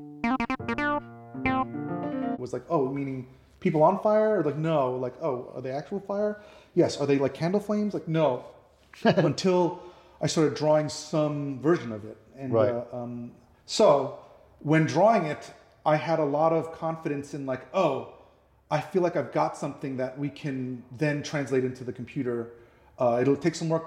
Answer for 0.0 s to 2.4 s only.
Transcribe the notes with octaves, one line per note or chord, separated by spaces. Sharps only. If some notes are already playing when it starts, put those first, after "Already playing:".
Already playing: D3
A#3
C4
A#3
C4
A#2
A#3
D4
C3
A#2 C4
D3
F3
D4
C4
A#3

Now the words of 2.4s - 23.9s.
was like, oh, meaning people on fire, or like, no, like, oh, are they actual fire? Yes. Are they like candle flames? Like, no. Until I started drawing some version of it, and Right. uh, um, so when drawing it, I had a lot of confidence in like, oh, I feel like I've got something that we can then translate into the computer. Uh, it'll take some work,